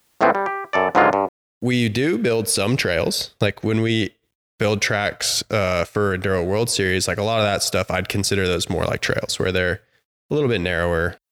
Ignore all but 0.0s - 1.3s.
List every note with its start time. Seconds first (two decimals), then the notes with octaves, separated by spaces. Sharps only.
0.21 C#2 A2 E3 B3 C4
0.35 G3
0.46 G4
0.73 F#2 A4 D5
0.95 C#2 G#2 D3 F#3 G#3 F4
1.13 G2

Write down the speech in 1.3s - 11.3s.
we do build some trails. Like when we build tracks uh, for Enduro World Series, like a lot of that stuff, I'd consider those more like trails where they're a little bit narrower.